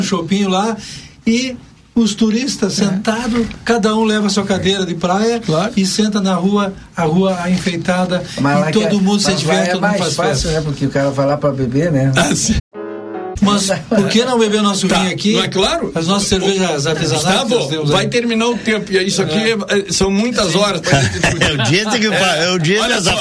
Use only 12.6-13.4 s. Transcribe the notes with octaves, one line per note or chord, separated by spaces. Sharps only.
A2 G#3
A2
F#3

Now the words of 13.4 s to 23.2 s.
Mas por que não beber nosso Tá, vinho aqui? não é claro? As nossas cervejas artesanais. Gustavo, vai terminar o tempo. E isso aqui é- são muitas horas pra gente discutir. Eu disse que É, eu disse olha essa só.